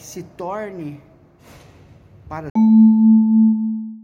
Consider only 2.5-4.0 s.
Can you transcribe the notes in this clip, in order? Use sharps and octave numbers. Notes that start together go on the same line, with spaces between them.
A3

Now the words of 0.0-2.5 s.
se torne para